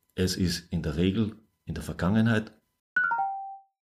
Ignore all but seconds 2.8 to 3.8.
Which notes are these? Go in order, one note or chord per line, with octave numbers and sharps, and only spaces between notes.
F#6
F6
A#5
G5